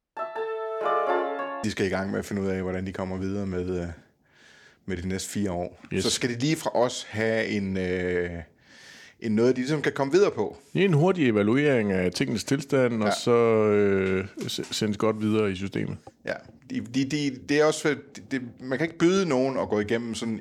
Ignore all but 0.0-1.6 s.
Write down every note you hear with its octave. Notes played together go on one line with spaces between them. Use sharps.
E5 A5
A4 A5
G#3 F4 D5
C#4 F4 A5
C#5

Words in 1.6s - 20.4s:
de skal i gang med at finde ud af, hvordan de kommer videre med, øh, med de næste fire år. Yes. Så skal de lige fra os have en, øh, en noget, de ligesom kan komme videre på. En hurtig evaluering af tingens tilstand, ja. Og så øh, sendes godt videre i systemet. Ja, de, de, de, det er også, det, man kan ikke byde nogen at gå igennem sådan